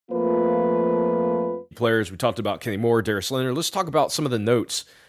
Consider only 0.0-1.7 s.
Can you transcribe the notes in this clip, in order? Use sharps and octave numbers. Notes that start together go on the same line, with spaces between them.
F2 F3 A3 A#3 F4 B4